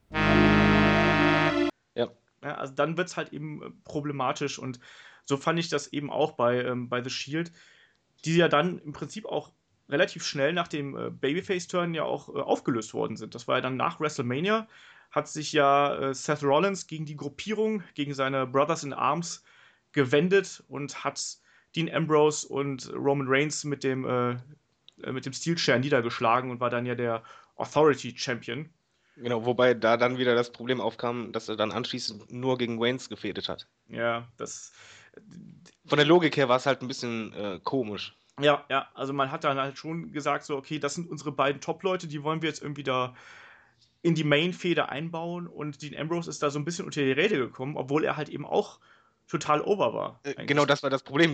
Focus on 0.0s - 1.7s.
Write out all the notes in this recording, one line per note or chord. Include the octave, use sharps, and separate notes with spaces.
G#1 D#3 G#3 D4 F4 E5